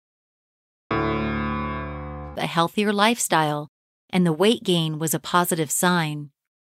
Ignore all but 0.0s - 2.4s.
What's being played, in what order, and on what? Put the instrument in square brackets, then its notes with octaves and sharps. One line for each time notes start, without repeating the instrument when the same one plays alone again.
[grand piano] D2 [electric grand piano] A2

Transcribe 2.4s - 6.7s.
a healthier lifestyle and the weight gain was a positive sign.